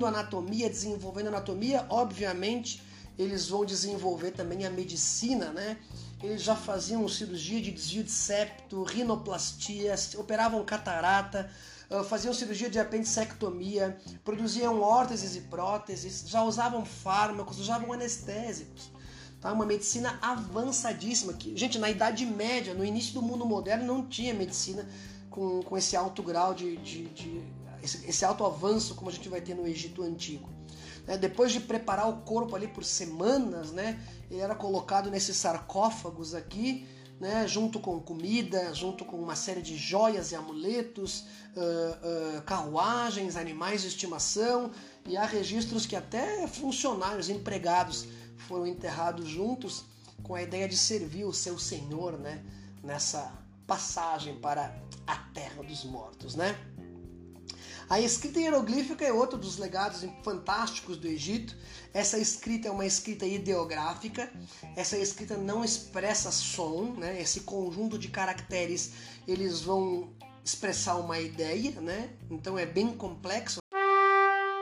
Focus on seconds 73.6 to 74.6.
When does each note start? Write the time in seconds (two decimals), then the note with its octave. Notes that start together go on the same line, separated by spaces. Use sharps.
73.75 G4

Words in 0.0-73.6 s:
anatomia, desenvolvendo anatomia, obviamente, eles vão desenvolver também a medicina, né? Eles já faziam cirurgia de desvio de septo, rinoplastia, operavam catarata, ah, faziam cirurgia de apendicectomia, produziam órteses e próteses, já usavam fármacos, usavam anestésicos. Tá? Uma medicina avançadíssima. Que, gente, na Idade Média, no início do mundo moderno, não tinha medicina com, com esse alto grau de, de, de esse, esse, alto avanço como a gente vai ter no Egito Antigo. Né? Depois de preparar o corpo ali por semanas, né? ele era colocado nesses sarcófagos aqui, né, junto com comida, junto com uma série de joias e amuletos, uh, uh, carruagens, animais de estimação, e há registros que até funcionários, empregados foram enterrados juntos com a ideia de servir o seu senhor, né, nessa passagem para a terra dos mortos, né? A escrita hieroglífica é outro dos legados fantásticos do Egito. Essa escrita é uma escrita ideográfica. Essa escrita não expressa som, né? Esse conjunto de caracteres, eles vão expressar uma ideia, né? Então é bem complexo